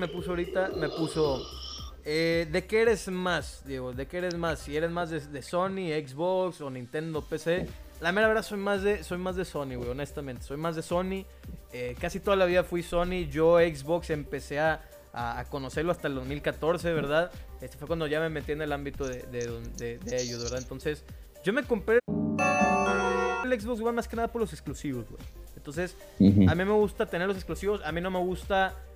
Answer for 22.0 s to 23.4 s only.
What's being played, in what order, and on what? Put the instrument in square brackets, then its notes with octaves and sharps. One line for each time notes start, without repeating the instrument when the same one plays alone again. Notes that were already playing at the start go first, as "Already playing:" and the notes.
[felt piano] A1 G2
[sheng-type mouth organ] C#4 D5 [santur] F#5 [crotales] C#6 E7
[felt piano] C2 F5 [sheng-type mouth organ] D4 A5
[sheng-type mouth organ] F#4 G#4 B4 [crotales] F6
[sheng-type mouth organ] F#4 A#4 B4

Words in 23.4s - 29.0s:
el Xbox One más que nada por los exclusivos, güey. Entonces, a mí me gusta tener los exclusivos. A mí no me gusta